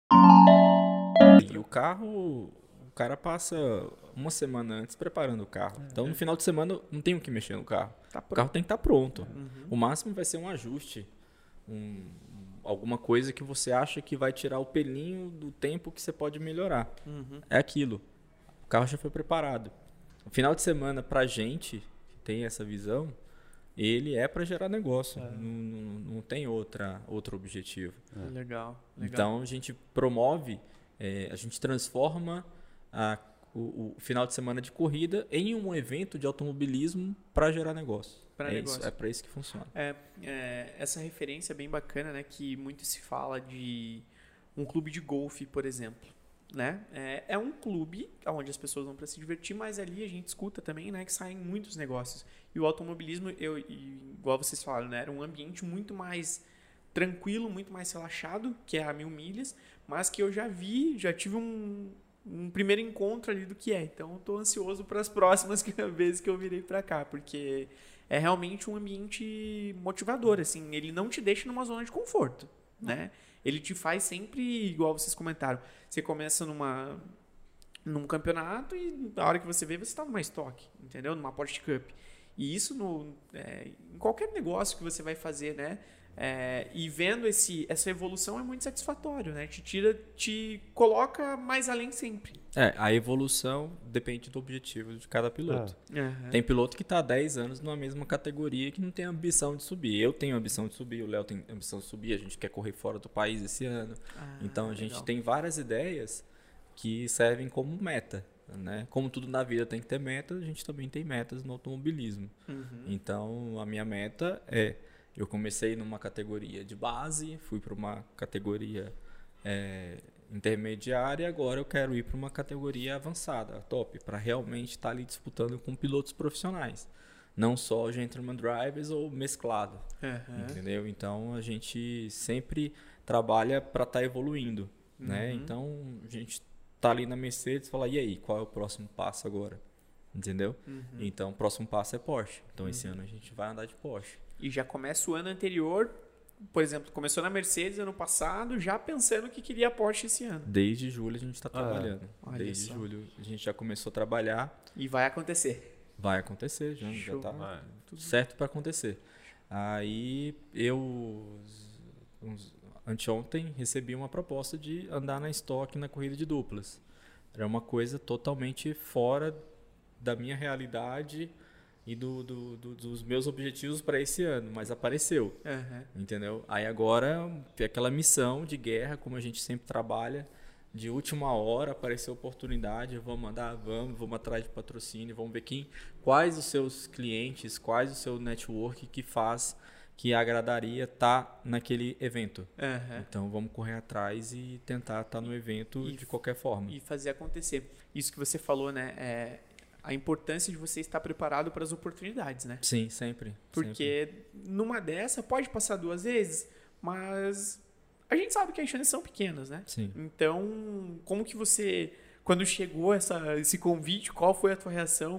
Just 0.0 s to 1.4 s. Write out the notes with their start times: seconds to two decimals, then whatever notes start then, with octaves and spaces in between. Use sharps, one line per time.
0.11 F#3 A#3 C#4 A#5 C6
0.24 A5
0.29 G#5 A#5
0.47 D5 E5
1.16 E5
1.20 G3 A#3 C#4 C#5 D#5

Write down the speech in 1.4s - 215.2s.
e troca o carro, o cara passa uma semana antes preparando o carro. Então no final de semana não tem o que mexer no carro. Tá O carro tem que estar pronto. Uhum. O máximo vai ser um ajuste, um- alguma coisa que você acha que vai tirar o pelinho do tempo que você pode melhorar. Uhum. É aquilo. O carro já foi preparado. O final de semana pra gente que tem essa visão, ele é para gerar negócio. Não, não, não tem outra outro objetivo. Legal, legal. Então a gente promove, é, a gente transforma a- o, o final de semana de corrida em um evento de automobilismo para gerar negócio. Pra é negócio. Isso, é para isso que funciona. É, é, essa referência é bem bacana, né? Que muito se fala de um clube de golfe, por exemplo. Né? É, é um clube onde as pessoas vão para se divertir, mas ali a gente escuta também né, que saem muitos negócios. E o automobilismo, eu, igual vocês falaram, né, era um ambiente muito mais tranquilo, muito mais relaxado, que é a mil milhas, mas que eu já vi, já tive um, um primeiro encontro ali do que é. Então eu tô ansioso para as próximas vezes que eu virei para cá, porque é realmente um ambiente motivador, assim, ele não te deixa numa zona de conforto, né? Ele te faz sempre, igual vocês comentaram, você começa numa num campeonato e na hora que você vê, você está numa estoque, entendeu? Numa Porsche Cup. E isso no, é, em qualquer negócio que você vai fazer, né? É, e vendo esse, essa evolução é muito satisfatório, né? Te tira, te coloca mais além sempre. É, a evolução depende do objetivo de cada piloto. Aham. Tem piloto que está há 10 anos numa mesma categoria que não tem ambição de subir. Eu tenho ambição de subir, o Léo tem ambição de subir, a gente quer correr fora do país esse ano. Ah, então a gente legal. tem várias ideias que servem como meta. Né? Como tudo na vida tem que ter meta, a gente também tem metas no automobilismo. Uhum. Então a minha meta é: eu comecei numa categoria de base, fui para uma categoria é, intermediária, e agora eu quero ir para uma categoria avançada, top, para realmente estar ali disputando com pilotos profissionais. Não só gentleman drivers ou mesclado. Aham. Entendeu? Então a gente sempre trabalha para estar evoluindo, né? Uhum. Então a gente tá ali na Mercedes e fala: "E aí, qual é o próximo passo agora?" Entendeu? Uhum. Então o próximo passo é Porsche. Então esse ano a gente vai andar de Porsche. E já começa o ano anterior, por exemplo, começou na Mercedes ano passado, já pensando que queria a Porsche esse ano. Desde julho a gente está trabalhando. olha Desde só. julho a gente já começou a trabalhar. E vai acontecer. Vai acontecer, já, já Show. tá Vai. certo para acontecer. Aí eu uns, anteontem recebi uma proposta de andar na estoque na corrida de duplas. Era uma coisa totalmente fora da minha realidade e do, do- do- dos meus objetivos para esse ano, mas apareceu, Aham. entendeu? Aí agora tem aquela missão de guerra, como a gente sempre trabalha, de última hora apareceu oportunidade, vamos mandar, vamos, vamos atrás de patrocínio, vamos ver quem, quais os seus clientes, quais o seu network que faz que agradaria estar tá naquele evento. Uhum. Então vamos correr atrás e tentar estar tá no evento e, de qualquer forma. E fazer acontecer. Isso que você falou, né? É a importância de você estar preparado para as oportunidades, né? Sim, sempre. Porque sempre. numa dessa pode passar duas vezes, mas a gente sabe que as chances são pequenas, né? Sim. Então, como que você quando chegou essa, esse convite, qual foi a tua reação?